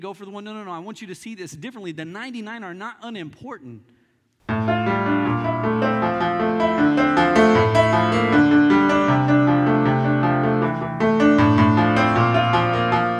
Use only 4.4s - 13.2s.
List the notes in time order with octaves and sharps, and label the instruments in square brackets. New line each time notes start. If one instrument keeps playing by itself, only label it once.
[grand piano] A2
F4
G3
D4
A#2
E4
A3
C4
F3
F3
A3
E4
D3
C4
F3
A3
A2
E4
F3
A#3
D3
D3
G3
D4
C3
D4
F3
A3
C3
D4
F3
A3
E3
E3
A3
D4
A2
A2
F3
C4
A#2
F4
F3
A#3
F3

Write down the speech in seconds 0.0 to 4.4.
go for the one? No, no, no. I want you to see this differently. The 99 are not unimportant,